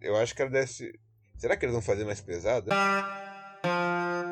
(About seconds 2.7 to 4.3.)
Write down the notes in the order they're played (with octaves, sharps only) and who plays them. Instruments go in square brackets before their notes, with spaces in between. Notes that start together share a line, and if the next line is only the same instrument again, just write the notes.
[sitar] G3
F3